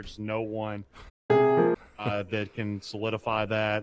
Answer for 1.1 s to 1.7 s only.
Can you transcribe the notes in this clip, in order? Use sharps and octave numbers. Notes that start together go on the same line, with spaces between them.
C3 G#4
F3 A#3